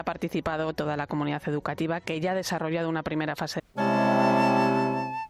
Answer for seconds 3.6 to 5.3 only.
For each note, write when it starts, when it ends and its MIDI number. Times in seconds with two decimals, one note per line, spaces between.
3.77 5.15 48
3.77 5.08 55
3.77 5.09 56
3.77 5.08 61
3.77 5.08 64
3.77 5.23 81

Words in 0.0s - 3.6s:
ha participado toda la comunidad educativa, que ya ha desarrollado una primera fase